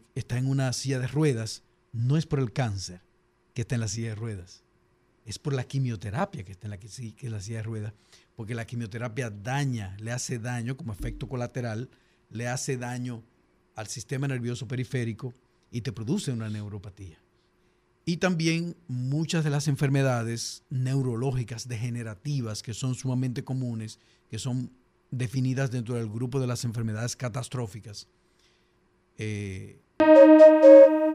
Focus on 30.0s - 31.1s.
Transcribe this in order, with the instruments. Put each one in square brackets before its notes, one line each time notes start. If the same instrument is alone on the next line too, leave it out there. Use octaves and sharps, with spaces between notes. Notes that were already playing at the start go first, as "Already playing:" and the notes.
Already playing: [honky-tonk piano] D#4
[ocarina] C#5
D#5
C#5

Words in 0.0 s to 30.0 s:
está en una silla de ruedas, no es por el cáncer que está en la silla de ruedas, es por la quimioterapia que está en la, que es la silla de ruedas, porque la quimioterapia daña, le hace daño como efecto colateral, le hace daño al sistema nervioso periférico y te produce una neuropatía. Y también muchas de las enfermedades neurológicas degenerativas que son sumamente comunes, que son definidas dentro del grupo de las enfermedades catastróficas, eh,